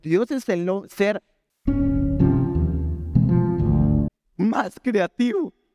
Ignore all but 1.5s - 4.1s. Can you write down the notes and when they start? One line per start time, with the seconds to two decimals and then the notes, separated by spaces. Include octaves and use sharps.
1.67 D1 G1 C#4
2.19 C3 F3 C#4
2.55 D#2
3.15 B2 E3 G#3 C4
3.29 F3
3.58 G#1 D2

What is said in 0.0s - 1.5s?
Dios es el ser